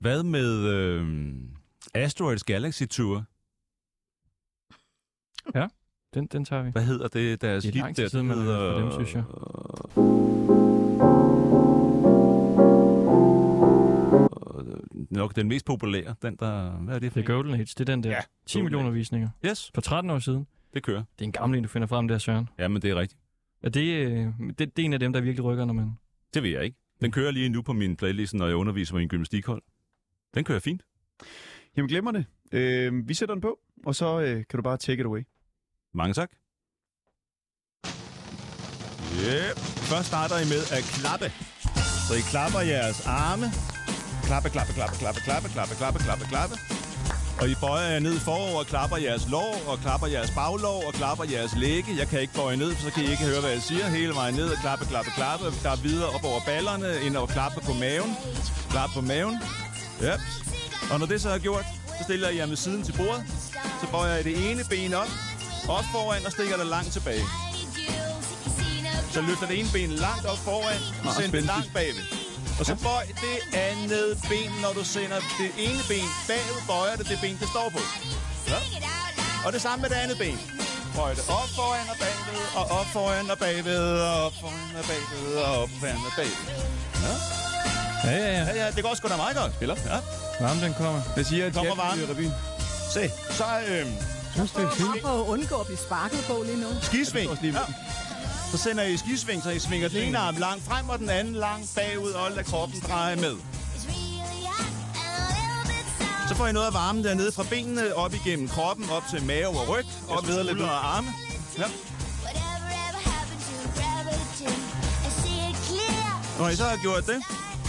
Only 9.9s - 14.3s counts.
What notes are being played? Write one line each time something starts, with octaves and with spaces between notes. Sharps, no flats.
A#2 G#3 C4 D#4
A#2 G#3 C4 D#4
D#2 C#3 F3 C4
D#2 C#3 F3 C4
C3 G3 A#3 C#4 F4
C3 G3 A#3 C#4 F4
C2 C3 F3
C2 C3 F3
C#3 G#3 C4 D#4